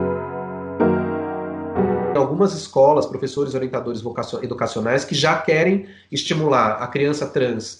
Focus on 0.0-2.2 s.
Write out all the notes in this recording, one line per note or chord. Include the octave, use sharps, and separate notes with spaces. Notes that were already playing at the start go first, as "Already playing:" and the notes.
Already playing: F#2 C#3 F#3 B3 B4
F#2 D#3 F#3 A#3 A#4
E2 B2 F#3 G3 F#4